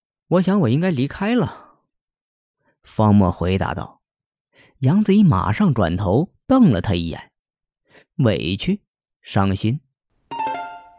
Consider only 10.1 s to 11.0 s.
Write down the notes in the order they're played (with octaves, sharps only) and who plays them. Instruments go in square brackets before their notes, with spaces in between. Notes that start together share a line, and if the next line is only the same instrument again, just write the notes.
[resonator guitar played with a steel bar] A#5
A5
C5
F5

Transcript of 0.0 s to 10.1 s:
我想我应该离开了。”方墨回答道。杨子怡马上转头瞪了他一眼，委屈、伤心、